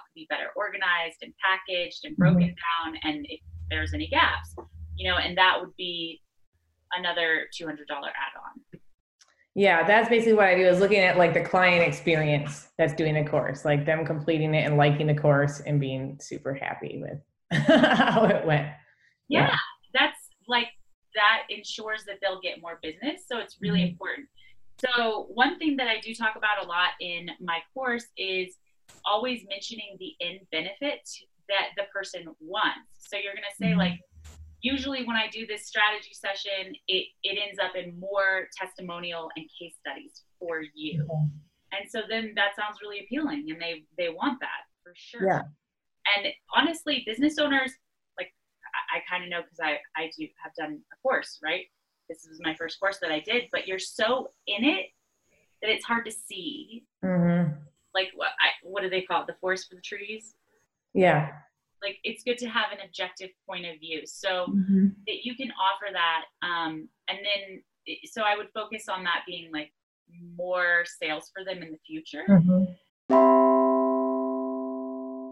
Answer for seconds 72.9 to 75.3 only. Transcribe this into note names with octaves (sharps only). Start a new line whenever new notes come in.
C4 G4 E5 G5 B5 C6